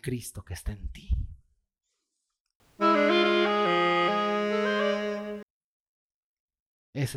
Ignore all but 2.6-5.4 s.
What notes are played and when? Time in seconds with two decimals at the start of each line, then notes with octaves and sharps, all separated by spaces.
2.81 G#3 E4
2.95 D4
3.09 F4
3.24 F4
3.45 G#4
3.66 F3
4.08 G#3
4.51 A4
4.65 C5
4.80 D5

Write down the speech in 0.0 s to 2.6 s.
Cristo que está en ti.